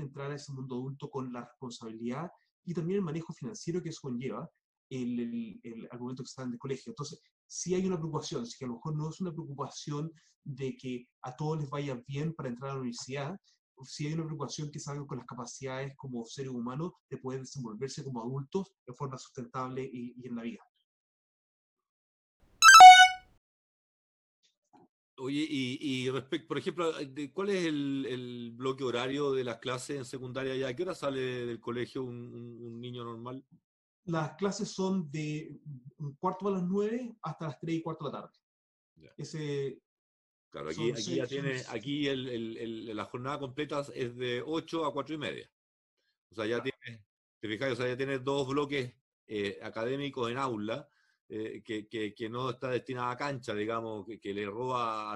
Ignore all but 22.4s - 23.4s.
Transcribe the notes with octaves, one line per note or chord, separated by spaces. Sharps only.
E6
G6
E6
F#5